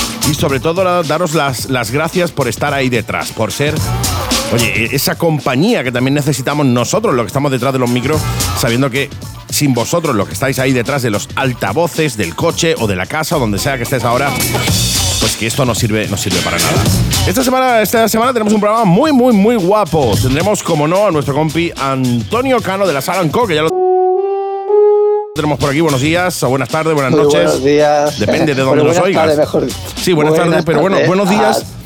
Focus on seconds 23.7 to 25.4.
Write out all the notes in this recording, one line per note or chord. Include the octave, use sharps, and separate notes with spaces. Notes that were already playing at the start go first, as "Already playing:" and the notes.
Already playing: F#4
G4
G#4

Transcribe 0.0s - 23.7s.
y sobre todo daros las, las gracias por estar ahí detrás, por ser Oye, esa compañía que también necesitamos nosotros, los que estamos detrás de los micros, sabiendo que sin vosotros, los que estáis ahí detrás de los altavoces del coche o de la casa o donde sea que estés ahora, pues que esto no sirve, no sirve para nada. Esta semana, esta semana tenemos un programa muy, muy, muy guapo. Tendremos, como no, a nuestro compi Antonio Cano de la Sala Co, que ya lo